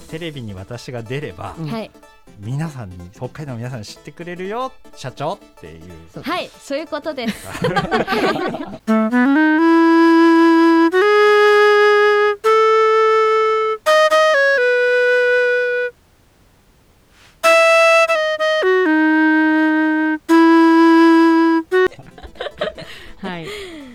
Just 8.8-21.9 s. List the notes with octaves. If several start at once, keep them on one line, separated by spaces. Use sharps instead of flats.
A3
B3
C#4
D#4
E4
F#4
G#4
A4
D#5
D#5
C#5
B4
E5
E5
D#5
D#5
F#4
D#4
E4
F#4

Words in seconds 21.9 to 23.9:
はい。